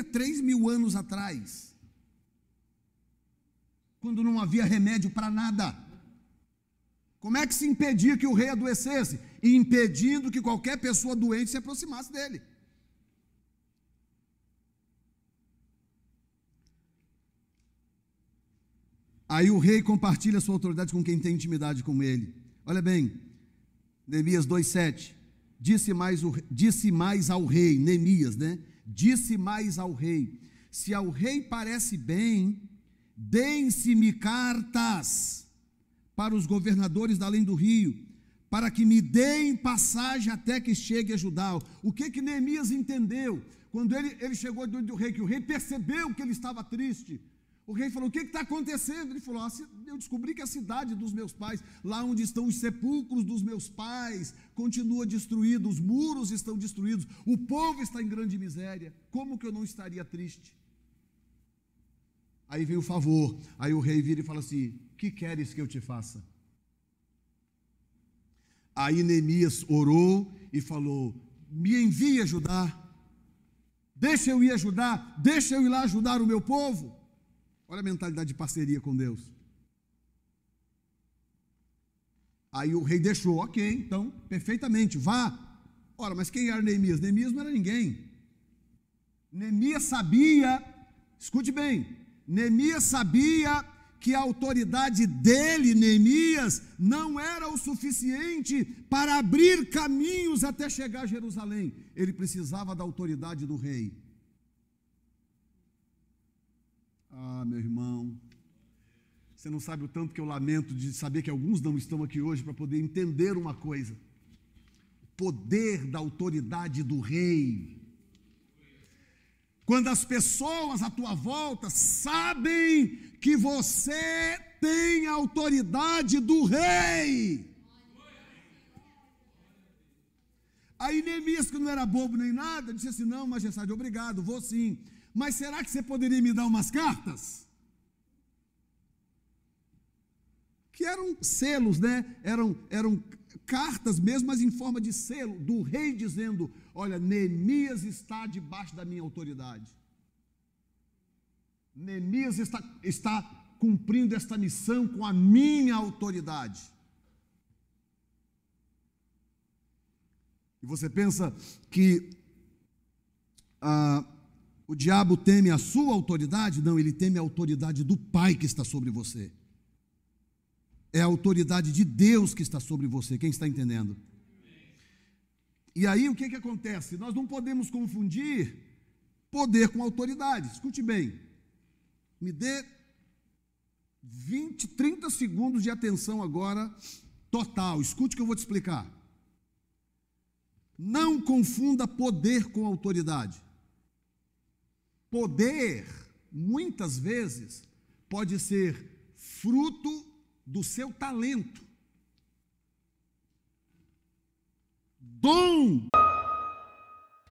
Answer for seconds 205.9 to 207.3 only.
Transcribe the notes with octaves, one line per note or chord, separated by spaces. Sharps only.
D#6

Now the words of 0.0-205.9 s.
três mil anos atrás, quando não havia remédio para nada. Como é que se impedia que o rei adoecesse? Impedindo que qualquer pessoa doente se aproximasse dele. Aí o rei compartilha sua autoridade com quem tem intimidade com ele. Olha bem, Neemias 2,7. Disse mais, disse mais ao rei, Neemias, né? Disse mais ao rei: Se ao rei parece bem, deem-se-me cartas para os governadores da além do rio, para que me deem passagem até que chegue a Judá. O que que Neemias entendeu? Quando ele, ele chegou diante do rei, que o rei percebeu que ele estava triste. O rei falou: O que está acontecendo? Ele falou: ah, Eu descobri que a cidade dos meus pais, lá onde estão os sepulcros dos meus pais, continua destruída, os muros estão destruídos, o povo está em grande miséria. Como que eu não estaria triste? Aí vem o favor. Aí o rei vira e fala assim: Que queres que eu te faça? Aí Neemias orou e falou: Me envie ajudar. Deixa eu ir ajudar. Deixa eu ir lá ajudar o meu povo. Olha a mentalidade de parceria com Deus. Aí o rei deixou, ok, então, perfeitamente, vá. Ora, mas quem era Neemias? Neemias não era ninguém. Neemias sabia, escute bem, Neemias sabia que a autoridade dele, Neemias, não era o suficiente para abrir caminhos até chegar a Jerusalém. Ele precisava da autoridade do rei. Ah, meu irmão, você não sabe o tanto que eu lamento de saber que alguns não estão aqui hoje para poder entender uma coisa: o poder da autoridade do rei. Quando as pessoas à tua volta sabem que você tem a autoridade do rei. Aí Neemias, que não era bobo nem nada, disse assim: Não, majestade, obrigado, vou sim. Mas será que você poderia me dar umas cartas? Que eram selos, né? Eram, eram cartas mesmo, mas em forma de selo, do rei dizendo: Olha, Neemias está debaixo da minha autoridade. Neemias está, está cumprindo esta missão com a minha autoridade. E você pensa que ah, o diabo teme a sua autoridade? Não, ele teme a autoridade do Pai que está sobre você. É a autoridade de Deus que está sobre você. Quem está entendendo? E aí o que, que acontece? Nós não podemos confundir poder com autoridade. Escute bem. Me dê 20, 30 segundos de atenção agora, total. Escute o que eu vou te explicar. Não confunda poder com autoridade. Poder, muitas vezes, pode ser fruto do seu talento. Dom